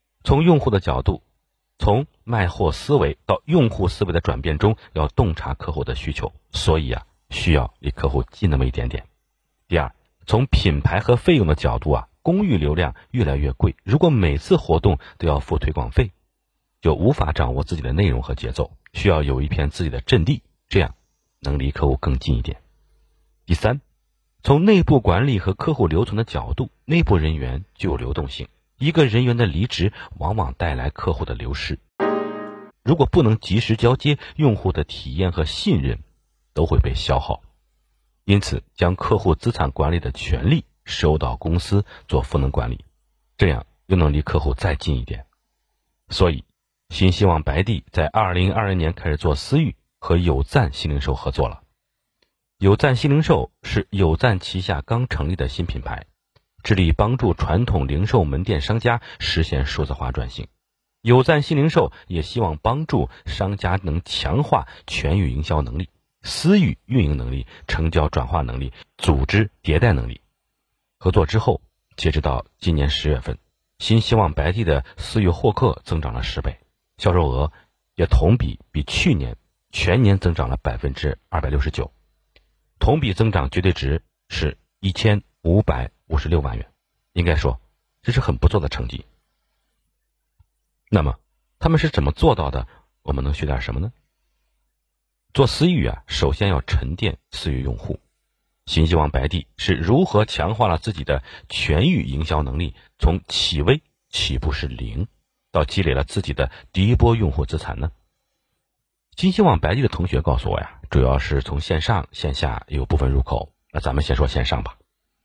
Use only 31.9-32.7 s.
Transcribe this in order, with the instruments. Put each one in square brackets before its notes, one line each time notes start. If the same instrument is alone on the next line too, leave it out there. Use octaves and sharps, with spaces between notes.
[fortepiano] A#2 G#3 D#4 [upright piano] G4